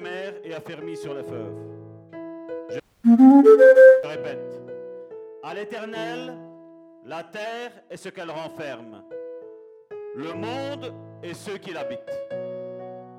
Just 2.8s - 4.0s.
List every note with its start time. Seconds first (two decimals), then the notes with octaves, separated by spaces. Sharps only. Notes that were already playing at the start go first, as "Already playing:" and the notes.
3.05 A#3
3.18 C4
3.31 C#4
3.44 A4
3.59 C5
3.75 C5